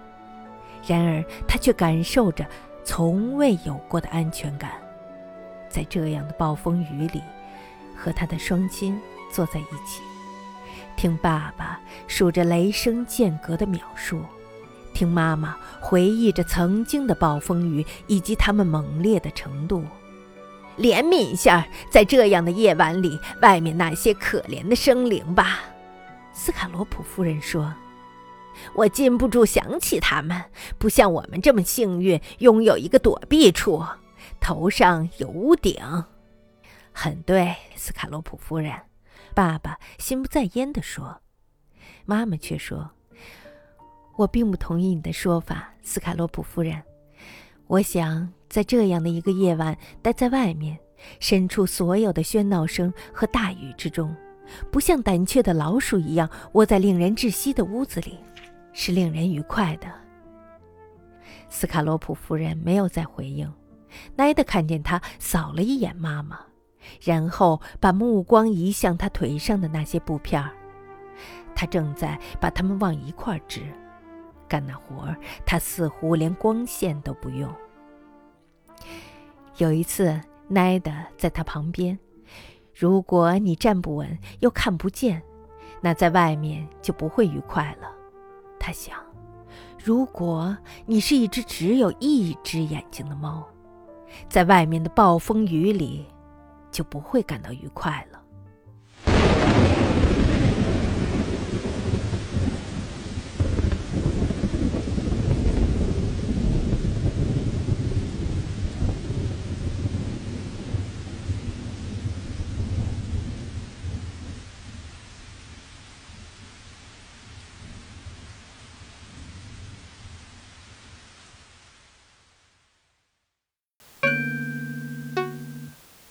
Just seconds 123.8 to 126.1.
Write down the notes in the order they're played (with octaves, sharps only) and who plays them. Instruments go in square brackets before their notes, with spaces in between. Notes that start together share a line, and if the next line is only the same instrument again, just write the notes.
[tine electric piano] D3 A#3 B3 [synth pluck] C#5 F#6 [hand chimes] G6 [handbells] D7
[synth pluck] F#4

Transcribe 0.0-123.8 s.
然而，他却感受着从未有过的安全感，在这样的暴风雨里，和他的双亲坐在一起，听爸爸数着雷声间隔的秒数。听妈妈回忆着曾经的暴风雨以及它们猛烈的程度，怜悯一下在这样的夜晚里外面那些可怜的生灵吧，斯卡罗普夫人说：“我禁不住想起他们，不像我们这么幸运，拥有一个躲避处，头上有屋顶。”很对，斯卡罗普夫人，爸爸心不在焉地说，妈妈却说。我并不同意你的说法，斯卡洛普夫人。我想在这样的一个夜晚待在外面，身处所有的喧闹声和大雨之中，不像胆怯的老鼠一样窝在令人窒息的屋子里，是令人愉快的。斯卡洛普夫人没有再回应。奈德看见他扫了一眼妈妈，然后把目光移向他腿上的那些布片儿，他正在把它们往一块儿织。干那活儿，他似乎连光线都不用。有一次，奈德在他旁边。如果你站不稳又看不见，那在外面就不会愉快了。他想，如果你是一只只有一只眼睛的猫，在外面的暴风雨里，就不会感到愉快了。